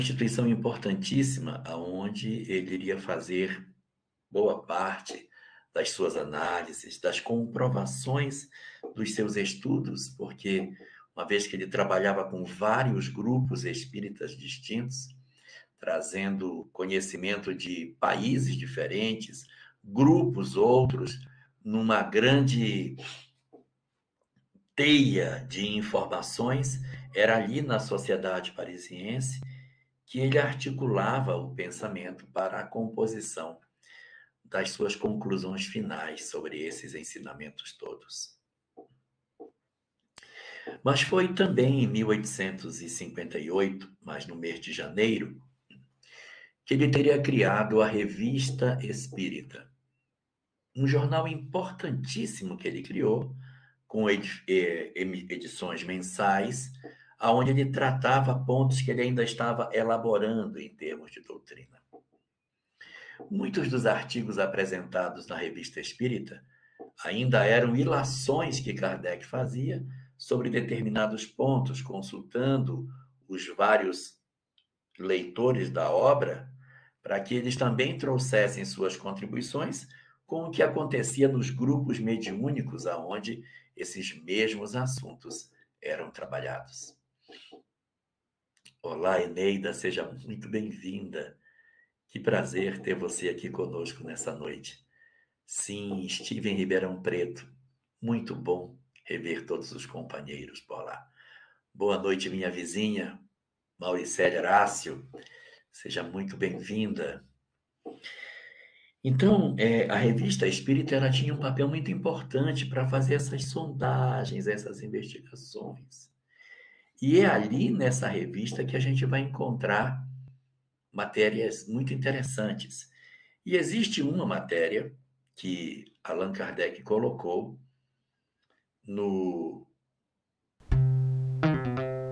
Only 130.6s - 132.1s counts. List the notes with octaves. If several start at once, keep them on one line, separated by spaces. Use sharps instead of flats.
C3
D#3
C3
B2
C3